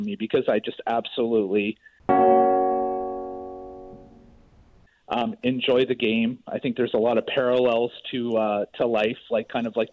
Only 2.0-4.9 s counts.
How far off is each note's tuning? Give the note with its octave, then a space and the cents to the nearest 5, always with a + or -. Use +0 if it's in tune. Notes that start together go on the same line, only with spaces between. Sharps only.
A#3 +0 C#4 +15 F#4 +15